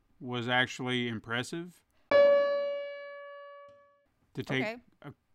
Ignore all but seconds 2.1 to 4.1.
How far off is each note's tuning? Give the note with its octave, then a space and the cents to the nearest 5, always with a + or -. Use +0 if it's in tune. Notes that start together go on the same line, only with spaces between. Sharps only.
C#5 +45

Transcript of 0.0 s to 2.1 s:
was actually impressive.